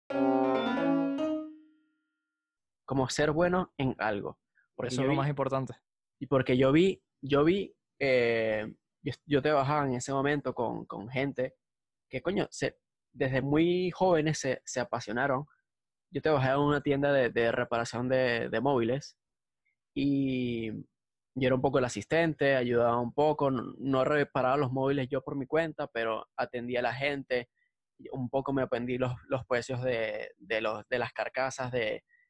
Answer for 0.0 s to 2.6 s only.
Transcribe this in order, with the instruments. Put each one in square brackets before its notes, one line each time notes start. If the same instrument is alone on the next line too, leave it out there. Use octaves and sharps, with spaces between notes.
[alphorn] C3 [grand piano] C#4
[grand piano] C4
A#3
B3
[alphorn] E3 [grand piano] C#4
[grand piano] D#4